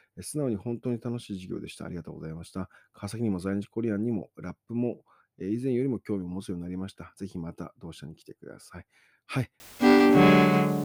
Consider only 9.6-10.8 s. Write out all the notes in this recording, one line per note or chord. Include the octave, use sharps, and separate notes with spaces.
B3 D4 G4
D3 F#3 G#3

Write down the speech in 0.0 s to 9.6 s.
ん。素直に本当に楽しい授業でした。ありがとうございました。川崎にも在日コリアンにもラップも、え以前よりも興味を持つようになりました。ぜひまた同社に来てください。はい。